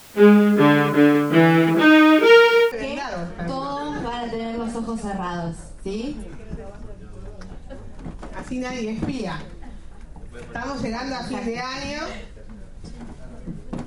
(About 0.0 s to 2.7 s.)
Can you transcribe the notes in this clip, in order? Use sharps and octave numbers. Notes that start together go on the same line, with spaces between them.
G#3
D3
D3
E3
D#4
A#4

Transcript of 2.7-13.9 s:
que todos van a tener los ojos cerrados, ¿sí? Así nadie espía. Estamos llegando a fin de año.